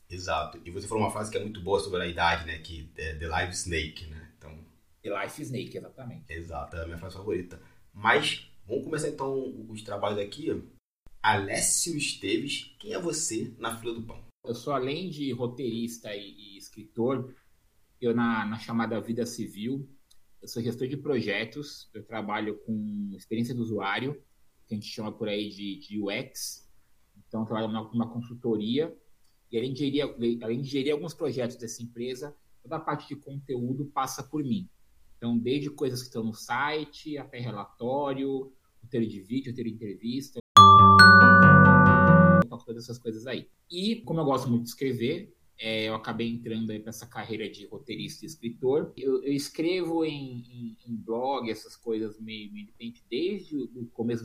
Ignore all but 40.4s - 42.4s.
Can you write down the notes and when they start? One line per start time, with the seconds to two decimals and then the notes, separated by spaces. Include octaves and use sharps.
40.57 G2 D6
40.78 G2
40.99 F#3 F#6
41.21 B3
41.42 G1
41.65 A3
41.86 F#2
42.07 E3